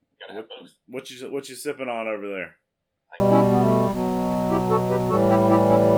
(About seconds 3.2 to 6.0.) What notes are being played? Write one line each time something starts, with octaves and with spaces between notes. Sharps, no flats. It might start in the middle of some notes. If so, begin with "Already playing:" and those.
Already playing: B2 G3
C#4 E4
B3
A3
B2 F#3
E4 G4
F#4 A4
G4 B4
A2 E3 G3 F#4 A4
E4 G4
E4 G4
C#4 E4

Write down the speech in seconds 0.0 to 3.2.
what, what you what you sipping on over there? I